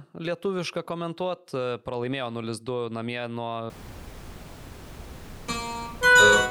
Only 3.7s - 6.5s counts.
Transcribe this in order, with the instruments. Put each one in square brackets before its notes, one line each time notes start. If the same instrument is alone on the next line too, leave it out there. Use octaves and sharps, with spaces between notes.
[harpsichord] A#3
[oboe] B4 [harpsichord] C6
[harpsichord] G#2 A#5 B5
F#4